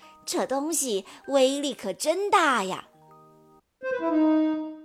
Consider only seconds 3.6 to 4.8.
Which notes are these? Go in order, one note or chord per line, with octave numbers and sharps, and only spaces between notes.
C5
B4
E4
D#4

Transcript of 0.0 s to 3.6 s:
这东西威力可真大呀！”